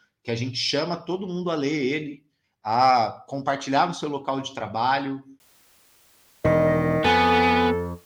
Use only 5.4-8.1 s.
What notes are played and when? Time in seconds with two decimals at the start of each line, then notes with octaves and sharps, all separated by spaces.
6.45 E1 D#3 D#5
7.04 F2 B3 A4 G#5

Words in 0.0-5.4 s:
que a gente chama todo mundo a ler ele, a compartilhar no seu local de trabalho,